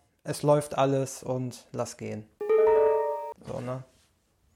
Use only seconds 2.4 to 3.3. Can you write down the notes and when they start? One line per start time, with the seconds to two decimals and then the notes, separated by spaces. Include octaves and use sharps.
2.41 G#4
2.49 A4
2.58 D#5
2.67 A#5
2.76 D5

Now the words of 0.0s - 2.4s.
es läuft alles und lass gehen.